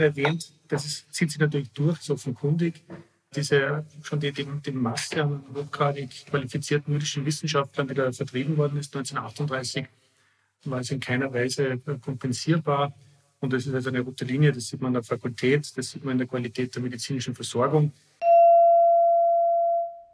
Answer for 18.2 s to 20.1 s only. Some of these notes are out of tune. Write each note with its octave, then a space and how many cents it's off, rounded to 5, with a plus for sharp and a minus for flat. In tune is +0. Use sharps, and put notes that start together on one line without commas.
F5 -45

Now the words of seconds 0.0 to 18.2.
erwähnt, das ist, zieht sich natürlich durch, so offenkundig. Diese, schon die, die, die Masse an hochgradig qualifizierten jüdischen Wissenschaftlern, die da vertrieben worden ist 1938, war es in keiner Weise kompensierbar. Und das ist also eine rote Linie, das sieht man an der Fakultät, das sieht man in der Qualität der medizinischen Versorgung,